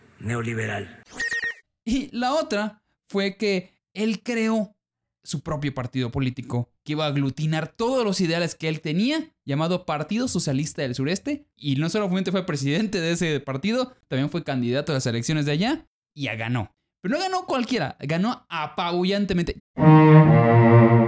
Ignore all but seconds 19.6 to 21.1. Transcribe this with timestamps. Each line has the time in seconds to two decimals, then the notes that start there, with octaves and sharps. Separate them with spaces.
19.81 D#3
20.30 A#2